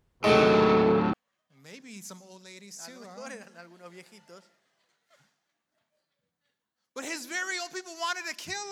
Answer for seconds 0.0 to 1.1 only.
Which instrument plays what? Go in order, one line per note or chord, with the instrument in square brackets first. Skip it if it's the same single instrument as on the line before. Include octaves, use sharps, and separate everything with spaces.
[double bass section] D#2 C3 D#3 [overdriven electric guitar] A2 F#3 [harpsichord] G#3 [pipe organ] A4